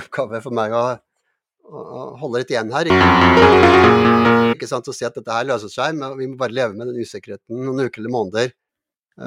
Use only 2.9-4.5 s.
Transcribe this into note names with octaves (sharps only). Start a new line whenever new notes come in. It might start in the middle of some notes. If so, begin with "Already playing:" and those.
Already playing: F#2 F#4
F2
F2
A#4
F#2 G#4
F#4
F#2 F4
F#4
A#2 G#4
A#2
A#2 A#4